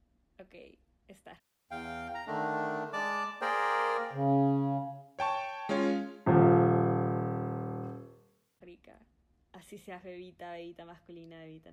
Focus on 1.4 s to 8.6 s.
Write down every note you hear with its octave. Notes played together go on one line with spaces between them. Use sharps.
E2 F5 G5
A#5
D3 D#3 A3 D4
G#3 D5 A5 D6
A#3 G#4 A#4 C5 D5 G5
C#3
C#5 G5 A5 C#6
G#3 C#4 F4 C#5
D#1 F3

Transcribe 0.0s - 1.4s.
Ok, estás